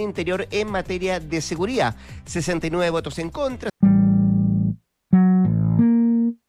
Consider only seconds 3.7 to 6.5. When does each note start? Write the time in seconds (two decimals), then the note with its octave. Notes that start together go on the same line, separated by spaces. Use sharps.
3.83 A1 G3
5.13 F#3
5.45 A1
5.79 A#3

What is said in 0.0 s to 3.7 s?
Interior en materia de seguridad. 69 votos en contra,